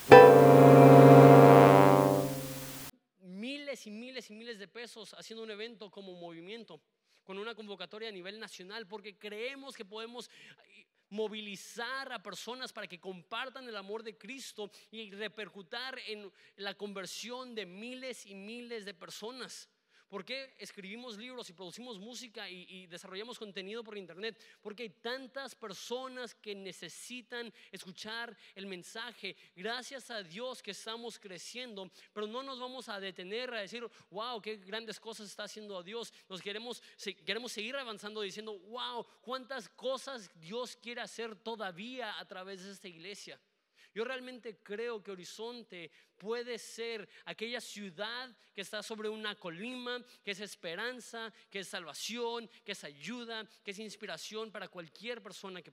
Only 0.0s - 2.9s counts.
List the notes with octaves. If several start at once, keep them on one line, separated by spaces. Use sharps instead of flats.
G2 C#3 A#3 C4 A4 B4 G5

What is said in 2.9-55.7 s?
miles y miles y miles de pesos haciendo un evento como movimiento? Con una convocatoria a nivel nacional, porque creemos que podemos movilizar a personas para que compartan el amor de Cristo y repercutar en la conversión de miles y miles de personas. ¿Por qué escribimos libros y producimos música y, desarrollamos contenido por internet? Porque hay tantas personas que necesitan escuchar el mensaje. Gracias a Dios que estamos creciendo, pero no nos vamos a detener a decir, wow, qué grandes cosas está haciendo Dios. Nos queremos, queremos seguir avanzando diciendo, wow, cuántas cosas Dios quiere hacer todavía a través de esta iglesia. Yo realmente creo que Horizonte puede ser aquella ciudad que está sobre una colima, que es esperanza, que es salvación, que es ayuda, que es inspiración para cualquier persona que